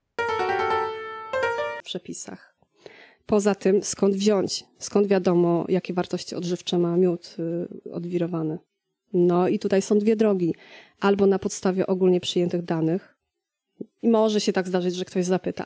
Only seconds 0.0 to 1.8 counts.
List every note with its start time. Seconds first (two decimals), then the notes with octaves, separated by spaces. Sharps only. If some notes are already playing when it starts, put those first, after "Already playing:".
0.19 A#4
0.29 A4
0.39 F#4
0.49 G4
0.59 A4
0.70 A4
1.33 C5
1.43 A#4
1.58 D5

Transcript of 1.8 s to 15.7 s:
przepisach. Poza tym, skąd wziąć? Skąd wiadomo, jakie wartości odżywcze ma miód y, odwirowany? No i tutaj są dwie drogi. Albo na podstawie ogólnie przyjętych danych. I może się tak zdarzyć, że ktoś zapyta,